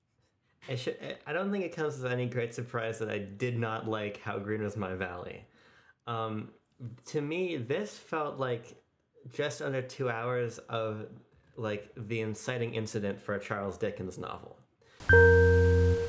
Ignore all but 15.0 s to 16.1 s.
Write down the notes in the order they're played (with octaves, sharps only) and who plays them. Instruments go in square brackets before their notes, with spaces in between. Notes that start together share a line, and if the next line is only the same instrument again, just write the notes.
[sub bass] F2 [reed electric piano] A#4 G6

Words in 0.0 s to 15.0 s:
I should. I don't think it comes as any great surprise that I did not like how green was my valley. Um, to me, this felt like just under two hours of like the inciting incident for a Charles Dickens novel.